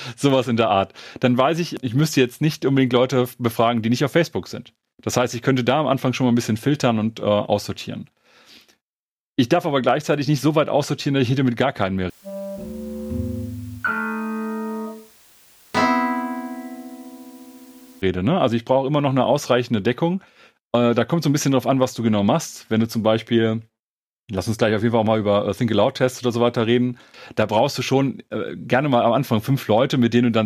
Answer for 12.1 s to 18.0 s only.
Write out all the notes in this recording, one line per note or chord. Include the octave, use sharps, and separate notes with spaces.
G3
D2 G3 D#4
E2 G#2
A3 D#4 F6 F#6
B3 C4 E4